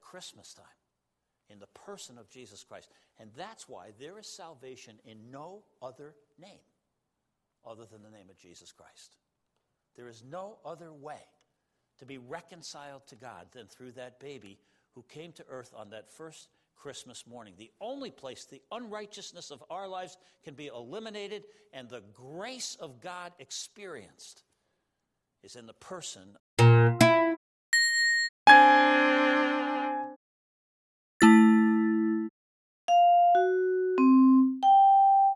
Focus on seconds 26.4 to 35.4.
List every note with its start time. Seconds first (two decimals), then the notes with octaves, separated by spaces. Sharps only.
26.59 A#2
27.01 E4
27.73 A#6
28.47 C4 D4 G#5 G#6
31.21 A3 E4 A6
32.88 F5
33.35 F#4
33.98 C4
34.63 G5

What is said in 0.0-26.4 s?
Christmas time in the person of Jesus Christ. And that's why there is salvation in no other name other than the name of Jesus Christ. There is no other way to be reconciled to God than through that baby who came to earth on that first Christmas morning. The only place the unrighteousness of our lives can be eliminated and the grace of God experienced is in the person